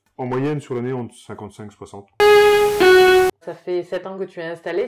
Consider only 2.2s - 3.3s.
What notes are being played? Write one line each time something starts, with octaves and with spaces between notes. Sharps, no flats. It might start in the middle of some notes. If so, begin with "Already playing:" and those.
Already playing: G#4
F#4